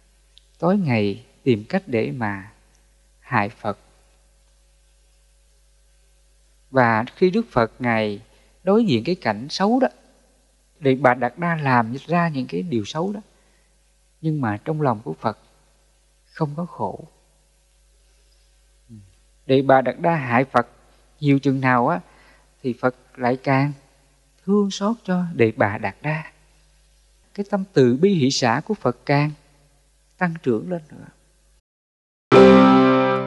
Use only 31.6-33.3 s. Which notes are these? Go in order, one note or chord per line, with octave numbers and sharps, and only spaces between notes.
C3 G3 C4